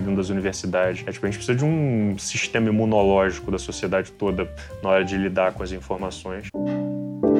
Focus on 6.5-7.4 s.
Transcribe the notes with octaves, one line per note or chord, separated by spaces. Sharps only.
C3 G3 D4
D3 A3 E4 G4 B4